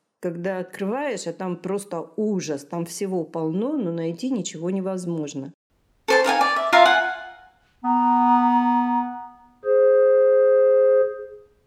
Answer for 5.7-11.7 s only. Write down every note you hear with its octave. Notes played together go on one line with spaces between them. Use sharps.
A4 C5 A5
D#4 F5 G5 G#5
D5
E5
F4 E5 F5 A#5
F#5 G#5
B3 A#5
G#4 C5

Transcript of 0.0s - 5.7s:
Когда открываешь, а там просто ужас, там всего полно, но найти ничего невозможно.